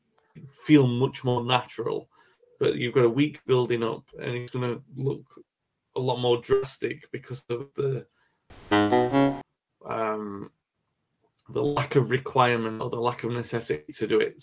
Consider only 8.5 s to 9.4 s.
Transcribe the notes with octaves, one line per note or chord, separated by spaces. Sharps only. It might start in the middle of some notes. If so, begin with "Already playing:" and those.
G#2
B2
C#3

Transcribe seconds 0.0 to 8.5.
feel much more natural but you've got a week building up, and it's going to look a lot more drastic because of the